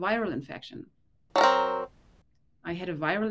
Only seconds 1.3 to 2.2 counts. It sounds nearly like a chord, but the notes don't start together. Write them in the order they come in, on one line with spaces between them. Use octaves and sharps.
F#3 A4 A#4 C4